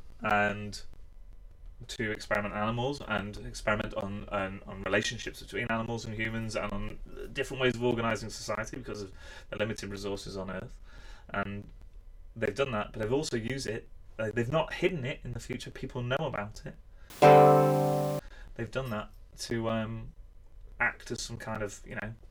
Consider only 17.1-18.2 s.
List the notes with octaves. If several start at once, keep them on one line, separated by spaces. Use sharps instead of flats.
D3 G3 C4 A4